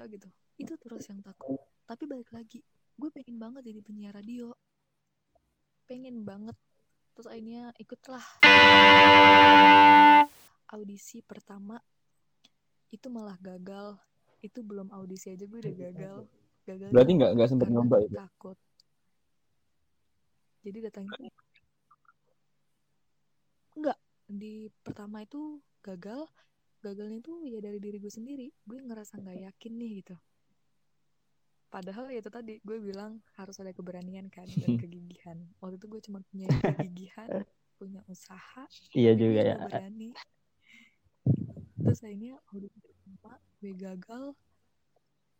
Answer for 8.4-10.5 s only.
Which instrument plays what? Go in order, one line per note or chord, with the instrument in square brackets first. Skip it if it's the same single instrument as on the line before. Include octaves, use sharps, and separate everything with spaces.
[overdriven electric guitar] D4 B4